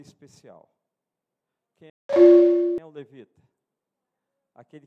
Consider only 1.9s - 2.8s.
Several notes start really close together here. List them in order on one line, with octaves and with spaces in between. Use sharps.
C#5 D5 F4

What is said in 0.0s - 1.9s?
especial. Quem